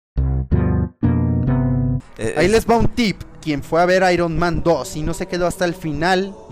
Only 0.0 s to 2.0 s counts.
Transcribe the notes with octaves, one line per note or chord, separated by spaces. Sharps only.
C2
D2 G2 B2 F3
F2 B2 A#3 D4
G1 C3 B3